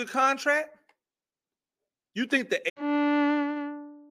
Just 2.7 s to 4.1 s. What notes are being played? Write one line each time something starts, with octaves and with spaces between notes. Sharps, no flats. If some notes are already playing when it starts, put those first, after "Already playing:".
D4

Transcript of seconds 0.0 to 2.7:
the contract? You think the